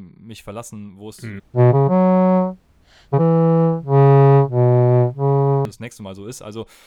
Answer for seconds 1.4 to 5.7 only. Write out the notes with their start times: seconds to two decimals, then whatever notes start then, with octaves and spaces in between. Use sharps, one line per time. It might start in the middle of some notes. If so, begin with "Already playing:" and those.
1.56 B2
1.73 C#3
1.89 F#3
3.13 C#3
3.19 E3
3.83 C#3
4.48 B2
5.13 C#3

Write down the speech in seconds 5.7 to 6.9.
das nächste Mal so ist. Also